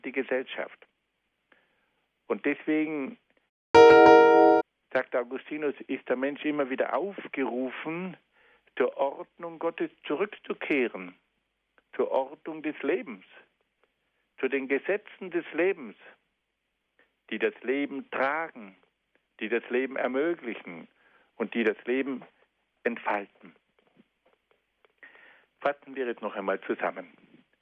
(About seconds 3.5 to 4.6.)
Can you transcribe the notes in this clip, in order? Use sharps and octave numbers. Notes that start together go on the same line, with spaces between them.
E4 G#4 A#4 D#5 F#5
A#4
A#4